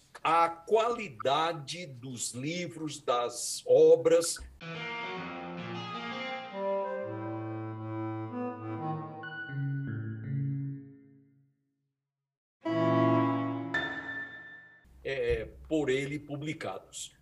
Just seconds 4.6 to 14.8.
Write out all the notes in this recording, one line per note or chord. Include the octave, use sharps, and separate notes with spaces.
E3
A#3
F#3
F2
A#2
G#4
A#3
C4
G3
C5
A2
A2
B3
A2
D#3
F#6
C#3
A2
C#3
A#2 E3 C#4 E4
A6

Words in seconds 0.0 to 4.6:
a qualidade dos livros, das obras